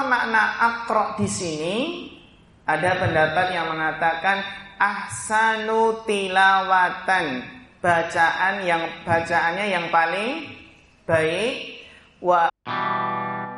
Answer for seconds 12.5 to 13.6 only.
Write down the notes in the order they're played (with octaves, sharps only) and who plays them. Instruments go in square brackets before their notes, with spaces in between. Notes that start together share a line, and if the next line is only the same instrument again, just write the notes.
[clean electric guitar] B2 E3 G3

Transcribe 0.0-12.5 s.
makna akra di sini. Ada pendapat yang mengatakan ahsanu tilawatan, bacaan yang bacaannya yang paling baik wa